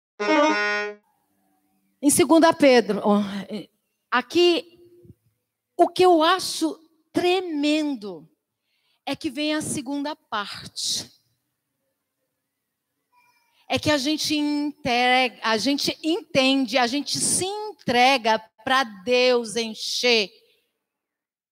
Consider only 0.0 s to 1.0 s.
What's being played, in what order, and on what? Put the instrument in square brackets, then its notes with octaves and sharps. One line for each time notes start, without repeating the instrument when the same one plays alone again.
[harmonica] G#3
D#4
D4
D#4
G#3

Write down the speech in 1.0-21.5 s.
Em 2 Pedro, aqui, o que eu acho tremendo é que vem a segunda parte é que a gente entrega, a gente entende, a gente se entrega para Deus encher